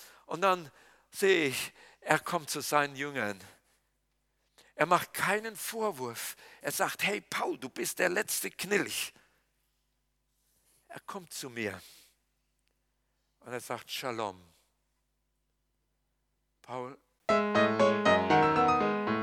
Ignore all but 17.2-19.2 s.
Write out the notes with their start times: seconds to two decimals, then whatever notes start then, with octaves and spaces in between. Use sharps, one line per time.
17.29 G#3 E5
17.55 A2 D#5
17.79 G#3 C#5
18.05 F#2 D#5
18.30 D#3 F#5
18.43 E6
18.56 B3 E6
18.68 D#6
18.80 G#3
19.07 A2